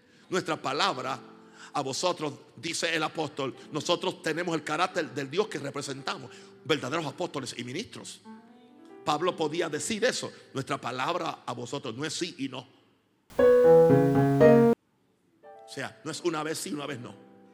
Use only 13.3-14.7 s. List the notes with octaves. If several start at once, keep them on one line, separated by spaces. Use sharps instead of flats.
B3 C#5
E3
C#3
C#3
A#3 D#5